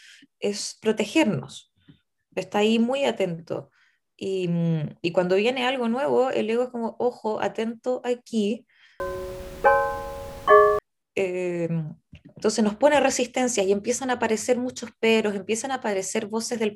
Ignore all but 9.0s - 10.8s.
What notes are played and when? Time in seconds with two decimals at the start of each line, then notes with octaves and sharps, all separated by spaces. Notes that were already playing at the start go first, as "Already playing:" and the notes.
Already playing: F#4 C#5
9.64 A#4 C#5 G#5 C6
10.48 G#4 D#5 F#5 C#6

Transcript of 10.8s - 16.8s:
Eh, entonces nos pone resistencia y empiezan a aparecer muchos peros, empiezan a aparecer voces del